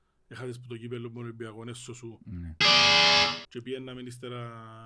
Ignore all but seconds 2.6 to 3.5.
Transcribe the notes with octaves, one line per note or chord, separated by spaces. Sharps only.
G#4 D5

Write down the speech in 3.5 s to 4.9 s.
και πήγαιναμε ύστερα